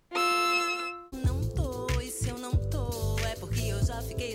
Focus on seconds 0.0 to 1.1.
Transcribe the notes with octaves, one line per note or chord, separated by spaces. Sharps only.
F4 E6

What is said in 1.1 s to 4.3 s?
não tô, e se eu não tô, é porque eu já fiquei